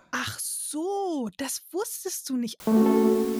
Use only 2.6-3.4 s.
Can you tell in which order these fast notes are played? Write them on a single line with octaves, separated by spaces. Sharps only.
A3 A#3 F#4 C#4 A4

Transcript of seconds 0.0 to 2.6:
ach so, das wusstest du nicht.